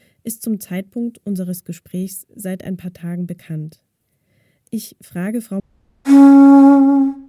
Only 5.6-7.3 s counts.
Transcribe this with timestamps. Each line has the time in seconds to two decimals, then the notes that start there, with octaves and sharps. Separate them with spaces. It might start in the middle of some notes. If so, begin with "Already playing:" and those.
6.07 C#4